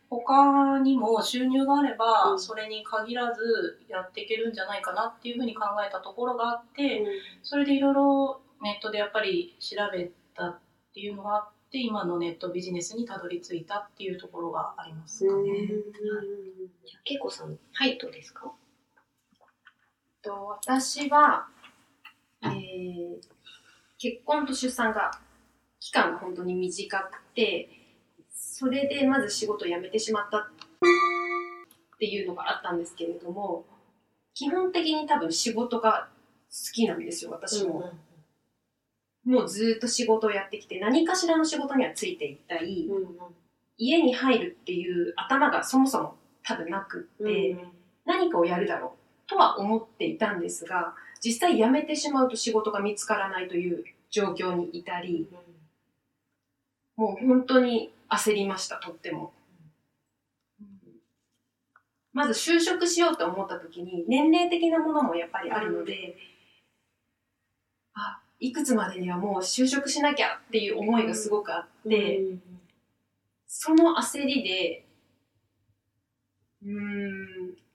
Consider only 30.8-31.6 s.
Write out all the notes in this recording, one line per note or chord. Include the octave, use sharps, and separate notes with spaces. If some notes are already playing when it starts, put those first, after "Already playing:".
F4 D6 B6 C#7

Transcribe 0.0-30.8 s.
他にも収入があれば、うん。それに限らずやっていけるんじゃないかなっていうふうに考えたところがあって、それでいろいろネットでやっぱり調べたっていうのがあって、今のネットビジネスにたどり着いたっていうところがありますかね。じゃあ、けいこさん、はい、どうですか？と私は、えー結婚と出産が期間が本当に短くて、それでまず仕事を辞めてしまったっ